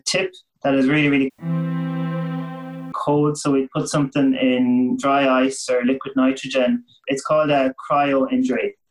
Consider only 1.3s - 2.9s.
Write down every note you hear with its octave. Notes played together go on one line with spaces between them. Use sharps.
E3 C4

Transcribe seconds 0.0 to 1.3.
tip that is really, really